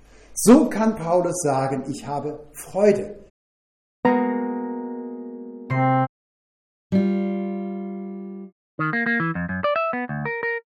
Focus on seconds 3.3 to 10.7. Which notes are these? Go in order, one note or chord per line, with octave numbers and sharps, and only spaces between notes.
G#3 A#3 B3 F#4 A#5
C3 C4 C6
G3 F4
D#3
A#3
A#3
E3
F2
F#2
D5
E5
B3
D2
A#4
A#4